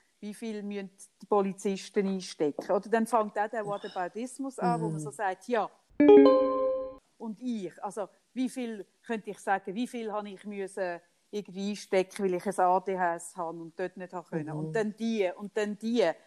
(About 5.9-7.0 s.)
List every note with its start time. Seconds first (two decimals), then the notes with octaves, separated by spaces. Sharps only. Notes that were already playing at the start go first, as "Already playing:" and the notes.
6.00 D4
6.08 G#4
6.17 C#4
6.25 C5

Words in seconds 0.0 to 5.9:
wie viel müssen die Polizisten einstecken? Oder dann fängt auch der Whataboutismus an, wo man so sagt, ja,